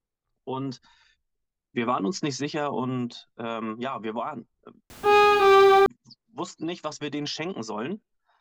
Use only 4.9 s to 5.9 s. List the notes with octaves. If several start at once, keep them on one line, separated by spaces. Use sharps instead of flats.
G#4
G4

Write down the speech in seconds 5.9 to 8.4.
wussten nicht, was wir denen schenken sollen.